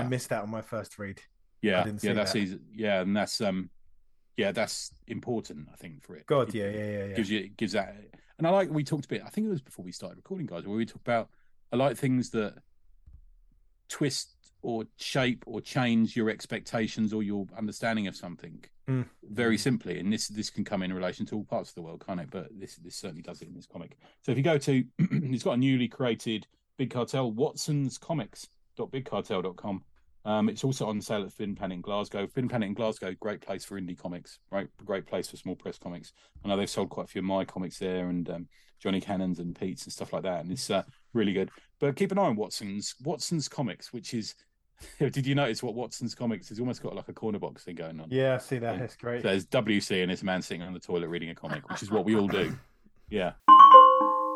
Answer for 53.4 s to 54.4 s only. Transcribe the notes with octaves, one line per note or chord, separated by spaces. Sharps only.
D#4 C6
C#6
C5 C6
D#4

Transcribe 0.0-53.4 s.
I missed that on my first read. Yeah, yeah, that's that. easy. Yeah, and that's um, yeah, that's important. I think for it. God, It yeah, yeah, yeah, yeah. Gives you gives that, and I like we talked a bit. I think it was before we started recording, guys, where we talked about. I like things that twist or shape or change your expectations or your understanding of something Mm. very simply. And this this can come in relation to all parts of the world, can't it? But this this certainly does it in this comic. So if you go to, it's got a newly created Big Cartel Watson's Comics.bigcartel.com. Um, it's also on sale at Fin Planet in Glasgow. Fin Planet in Glasgow, great place for indie comics, right? Great place for small press comics. I know they've sold quite a few of my comics there, and um, Johnny Cannon's and Pete's and stuff like that, and it's uh, really good. But keep an eye on Watson's Watson's Comics, which is. Did you notice what Watson's Comics has almost got like a corner box thing going on? Yeah, I see that. Yeah. It's great. So there's WC and this man sitting on the toilet reading a comic, which is what we all do. Yeah.